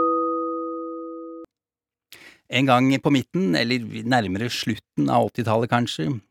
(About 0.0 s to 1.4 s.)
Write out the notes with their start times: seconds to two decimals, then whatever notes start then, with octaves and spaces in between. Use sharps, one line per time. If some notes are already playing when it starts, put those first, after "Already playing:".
Already playing: E4 B4 D#6